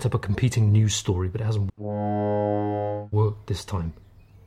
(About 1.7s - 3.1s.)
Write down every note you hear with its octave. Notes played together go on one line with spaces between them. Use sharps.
G#2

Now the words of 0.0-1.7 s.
up a competing news story, but it hasn't